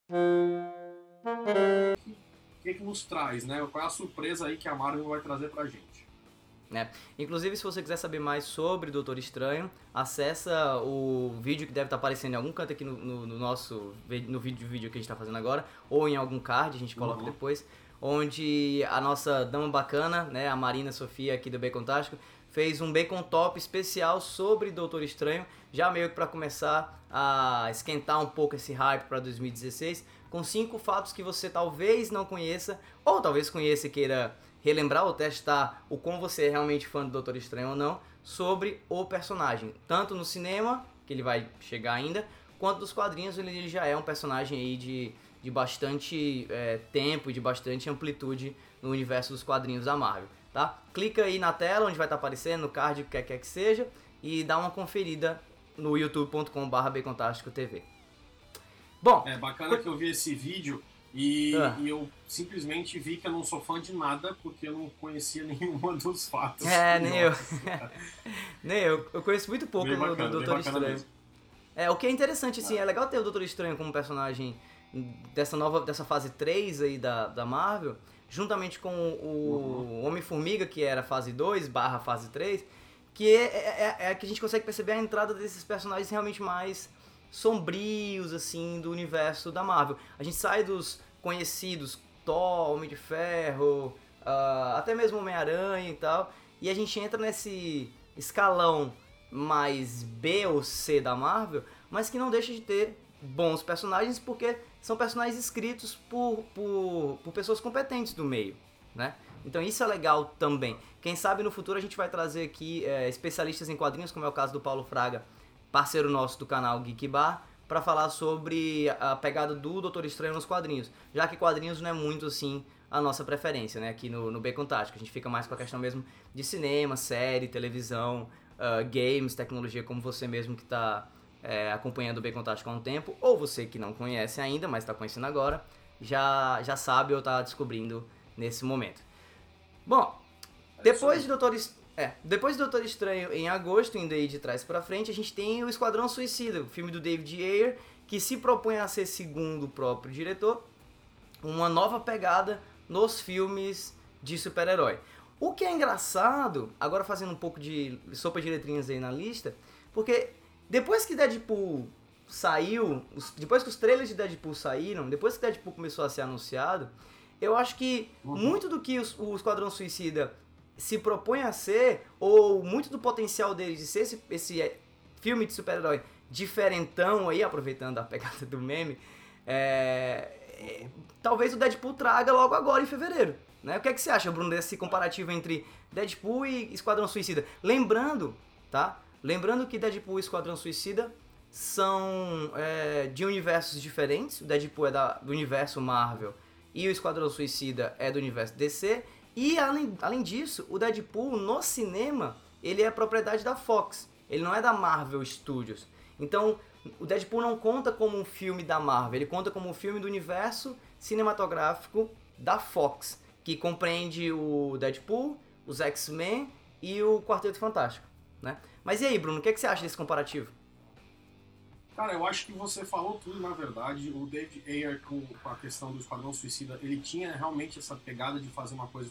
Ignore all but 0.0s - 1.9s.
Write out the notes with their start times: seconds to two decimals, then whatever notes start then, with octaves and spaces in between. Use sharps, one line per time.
0.12 F3
1.25 A#3
1.47 G#3
1.54 G3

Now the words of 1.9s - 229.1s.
que, que, que nos traz, né? Qual é a surpresa aí que a Marvel vai trazer pra gente. Né? Inclusive, se você quiser saber mais sobre Doutor Estranho, acessa o vídeo que deve estar aparecendo em algum canto aqui no, no, no nosso no vídeo, vídeo que a gente está fazendo agora, ou em algum card, a gente coloca uhum. depois, onde a nossa dama bacana, né, a Marina Sofia aqui do Bacon Tástico, fez um Bacon Top especial sobre Doutor Estranho, já meio que para começar a esquentar um pouco esse hype para 2016, com cinco fatos que você talvez não conheça, ou talvez conheça e queira relembrar ou testar o como você é realmente fã do Doutor Estranho ou não sobre o personagem, tanto no cinema, que ele vai chegar ainda, quanto nos quadrinhos, ele já é um personagem aí de, de bastante é, tempo e de bastante amplitude no universo dos quadrinhos da Marvel, tá? Clica aí na tela onde vai estar tá aparecendo, no card, o que quer que seja, e dá uma conferida no youtube.com.br TV. Bom, é bacana que eu vi esse vídeo e, ah. e, eu simplesmente vi que eu não sou fã de nada porque eu não conhecia nenhuma dos fatos. É, nem eu. nem eu. Eu conheço muito pouco bacana, do, do Doutor Estranho. Mesmo. É, o que é interessante, assim, ah. é legal ter o Doutor Estranho como personagem dessa nova, dessa fase 3 aí da, da Marvel, juntamente com o uhum. Homem-Formiga, que era fase 2 barra fase 3, que é, é, é, é que a gente consegue perceber a entrada desses personagens realmente mais sombrios, assim, do universo da Marvel. A gente sai dos conhecidos, Thor, Homem de Ferro, uh, até mesmo Homem-Aranha e tal, e a gente entra nesse escalão mais B ou C da Marvel, mas que não deixa de ter bons personagens porque são personagens escritos por, por, por pessoas competentes do meio, né? Então isso é legal também. Quem sabe no futuro a gente vai trazer aqui é, especialistas em quadrinhos, como é o caso do Paulo Fraga, parceiro nosso do canal Geek Bar, para falar sobre a pegada do Doutor Estranho nos quadrinhos, já que quadrinhos não é muito assim a nossa preferência, né, aqui no, no Bacon Tático. A gente fica mais com a questão mesmo de cinema, série, televisão, uh, games, tecnologia, como você mesmo que está é, acompanhando o Bacon Tático há um tempo, ou você que não conhece ainda, mas está conhecendo agora, já, já sabe ou está descobrindo nesse momento. Bom, depois de Doutor Estranho é, depois do Doutor Estranho, em agosto, indo aí de trás para frente, a gente tem o Esquadrão Suicida, o filme do David Ayer, que se propõe a ser, segundo o próprio diretor, uma nova pegada nos filmes de super-herói. O que é engraçado, agora fazendo um pouco de sopa de letrinhas aí na lista, porque depois que Deadpool saiu, depois que os trailers de Deadpool saíram, depois que Deadpool começou a ser anunciado, eu acho que uhum. muito do que o Esquadrão Suicida se propõe a ser, ou muito do potencial dele de ser esse, esse é, filme de super-herói diferentão aí, aproveitando a pegada do meme, é, é, talvez o Deadpool traga logo agora em fevereiro. Né? O que é que você acha, Bruno, desse comparativo entre Deadpool e Esquadrão Suicida? Lembrando, tá? Lembrando que Deadpool e Esquadrão Suicida são é, de universos diferentes. O Deadpool é da, do universo Marvel e o Esquadrão Suicida é do universo DC. E além, além disso, o Deadpool no cinema, ele é propriedade da Fox. Ele não é da Marvel Studios. Então, o Deadpool não conta como um filme da Marvel, ele conta como um filme do universo cinematográfico da Fox, que compreende o Deadpool, os X-Men e o Quarteto Fantástico, né? Mas e aí, Bruno, o que, é que você acha desse comparativo? Cara, eu acho que você falou tudo, na verdade. O David Ayer, com, a questão do Esquadrão Suicida, ele tinha realmente essa pegada de fazer uma coisa